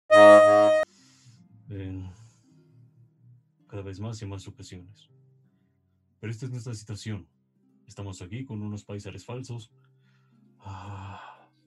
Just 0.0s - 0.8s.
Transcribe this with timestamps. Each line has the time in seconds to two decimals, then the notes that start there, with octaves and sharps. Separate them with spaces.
0.12 G#2 D#5
0.42 G#2